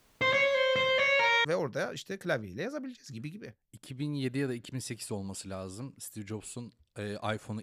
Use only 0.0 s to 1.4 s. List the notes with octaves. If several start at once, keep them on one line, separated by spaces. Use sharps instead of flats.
C5
C#5
C5
C5
C#5
A#4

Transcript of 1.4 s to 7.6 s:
ve orada işte klavyeyle yazabileceğiz gibi gibi. 2007 ya da 2008 olması lazım. Steve Jobs'un e, iPhone'u